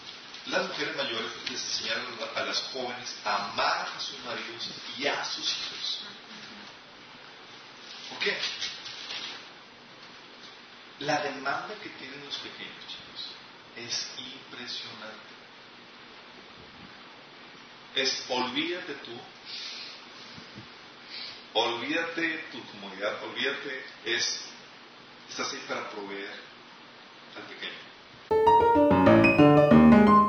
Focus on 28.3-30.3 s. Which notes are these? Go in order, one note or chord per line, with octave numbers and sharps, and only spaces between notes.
A4
A#5
A#4
D4
F#2
A1
D#7
D3
D5
D#2
G#3
C6